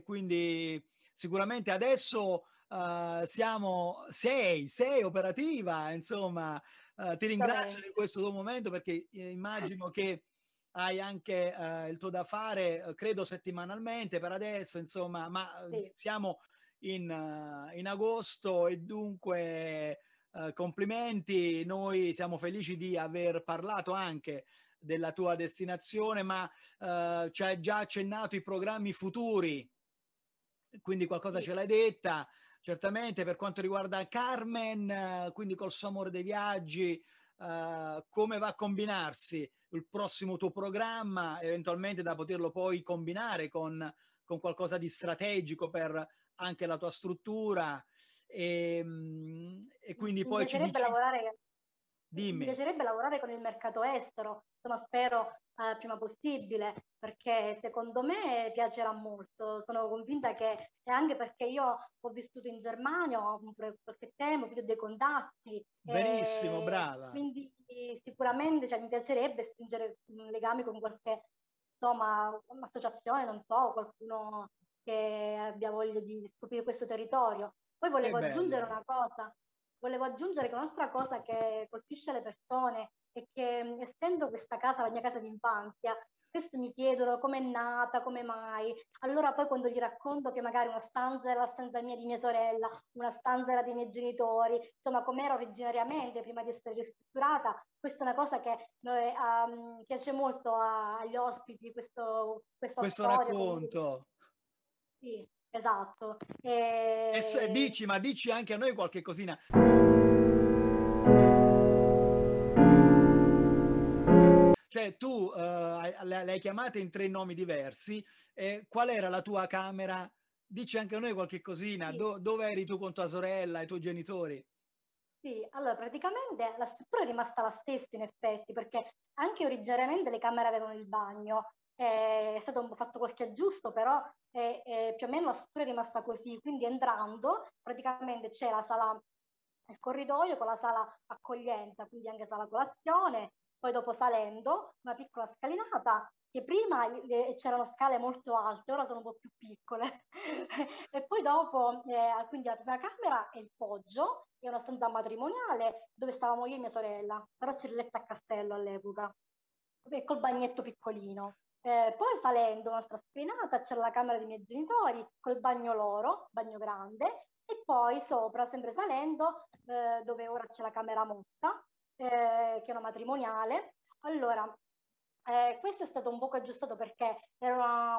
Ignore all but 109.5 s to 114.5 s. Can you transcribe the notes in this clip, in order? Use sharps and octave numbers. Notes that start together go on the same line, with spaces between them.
A2 E3 G3 A#3
B2 G#3 B3
C#3 F3 A#3 D4 F4
F3 G#3 C#4